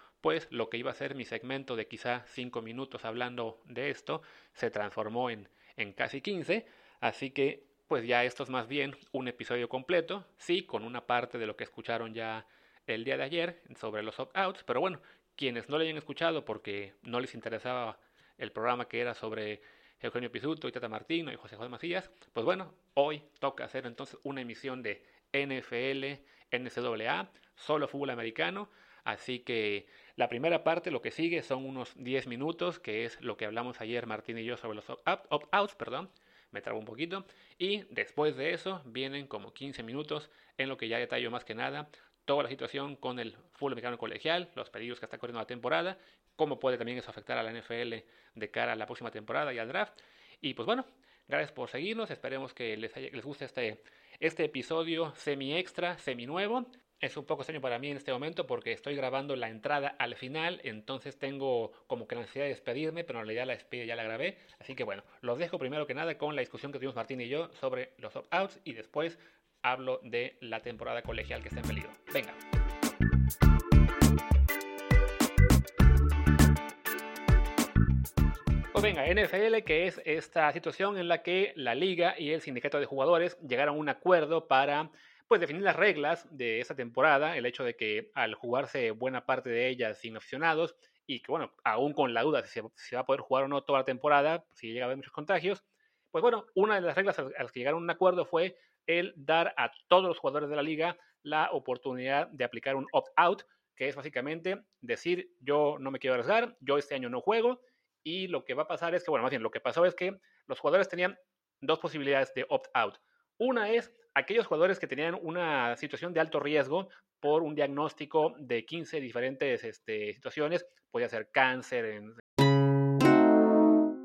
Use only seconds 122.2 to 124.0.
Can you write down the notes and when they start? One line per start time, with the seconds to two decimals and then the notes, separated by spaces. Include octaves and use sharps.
122.38 C#3 B5
123.00 A3 C4 D#4 F#4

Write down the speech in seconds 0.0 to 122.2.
pues lo que iba a ser mi segmento de quizá 5 minutos hablando de esto se transformó en, en casi 15, así que pues ya esto es más bien un episodio completo, sí, con una parte de lo que escucharon ya el día de ayer sobre los opt-outs, pero bueno, quienes no le hayan escuchado porque no les interesaba el programa que era sobre Eugenio Pisuto y Tata Martino y José José Macías, pues bueno, hoy toca hacer entonces una emisión de NFL, NCAA, solo fútbol americano. Así que la primera parte, lo que sigue, son unos 10 minutos, que es lo que hablamos ayer Martín y yo sobre los opt-outs, perdón, me trabo un poquito. Y después de eso vienen como 15 minutos en lo que ya detallo más que nada toda la situación con el fútbol americano colegial, los peligros que está corriendo la temporada, cómo puede también eso afectar a la NFL de cara a la próxima temporada y al draft. Y pues bueno, gracias por seguirnos, esperemos que les, les guste este, este episodio semi extra, semi nuevo. Es un poco extraño para mí en este momento porque estoy grabando la entrada al final, entonces tengo como que la necesidad de despedirme, pero en realidad la despedida ya la grabé. Así que bueno, los dejo primero que nada con la discusión que tuvimos Martín y yo sobre los opt-outs y después hablo de la temporada colegial que está en peligro. Venga. Pues venga, NFL, que es esta situación en la que la liga y el sindicato de jugadores llegaron a un acuerdo para pues, definir las reglas de esta temporada, el hecho de que al jugarse buena parte de ellas sin aficionados y que, bueno, aún con la duda si se, va a poder jugar o no toda la temporada, si llega a haber muchos contagios, pues bueno, una de las reglas a las que llegaron a un acuerdo fue el dar a todos los jugadores de la liga la oportunidad de aplicar un opt-out, que es básicamente decir, yo no me quiero arriesgar, yo este año no juego, y lo que va a pasar es que, bueno, más bien, lo que pasó es que los jugadores tenían dos posibilidades de opt-out. Una es aquellos jugadores que tenían una situación de alto riesgo por un diagnóstico de 15 diferentes este, situaciones, podía ser cáncer,